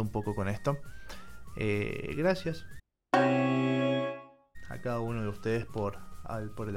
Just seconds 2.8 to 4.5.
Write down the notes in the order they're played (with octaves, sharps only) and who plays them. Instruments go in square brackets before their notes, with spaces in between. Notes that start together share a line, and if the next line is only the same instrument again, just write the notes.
[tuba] C3 [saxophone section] C#4 E4 C#5 [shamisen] F#4 G4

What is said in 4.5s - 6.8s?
a cada uno de ustedes por, por el